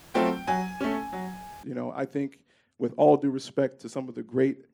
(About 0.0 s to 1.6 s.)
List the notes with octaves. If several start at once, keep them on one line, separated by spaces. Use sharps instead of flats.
F#3 A3 C4 F4 G5
F#3 G#5
A3 C#4
F#3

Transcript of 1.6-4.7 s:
You know, I think with all due respect to some of the great